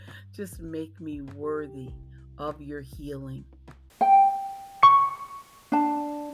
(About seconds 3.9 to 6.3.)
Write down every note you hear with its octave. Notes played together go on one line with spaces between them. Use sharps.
G5
C#6 C#7
D4 A5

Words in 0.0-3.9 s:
just make me worthy of your healing.